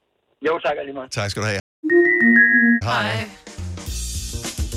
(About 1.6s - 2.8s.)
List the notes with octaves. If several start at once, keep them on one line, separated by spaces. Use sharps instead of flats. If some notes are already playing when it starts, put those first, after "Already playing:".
D#4
F4 A#6
B6
A#3 A#6
G#6
B3
A#3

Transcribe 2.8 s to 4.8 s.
Hej. Hej.